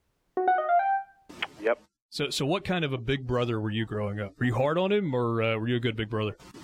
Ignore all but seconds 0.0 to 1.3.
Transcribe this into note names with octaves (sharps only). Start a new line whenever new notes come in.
F#4
F#5
D#5
F5
G5